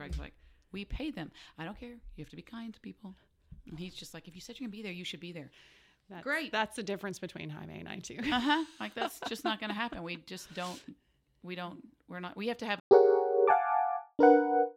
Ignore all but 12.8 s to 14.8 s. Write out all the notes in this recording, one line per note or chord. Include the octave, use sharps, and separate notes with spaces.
G4 G#4 A#4 C#5 F#5
F5 F#5 G#5 A5 D6
D4 A#4 B4 F#5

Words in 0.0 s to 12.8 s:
Greg's like, "We pay them. I don't care. You have to be kind to people." And he's just like, "If you said you're going to be there, you should be there." That's, Great. That's the difference between Jaime and I too. Uh huh. Like that's just not going to happen. We just don't. We don't. We're not. We have to have